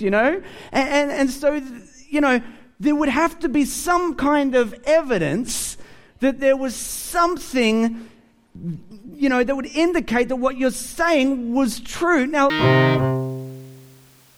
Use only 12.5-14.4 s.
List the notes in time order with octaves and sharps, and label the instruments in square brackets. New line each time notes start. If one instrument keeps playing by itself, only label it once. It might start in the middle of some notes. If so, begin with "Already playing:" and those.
Already playing: [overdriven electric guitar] D#3
[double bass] C3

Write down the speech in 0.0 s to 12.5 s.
you know? And, and, and so, you know, there would have to be some kind of evidence that there was something, you know, that would indicate that what you're saying was true. Now,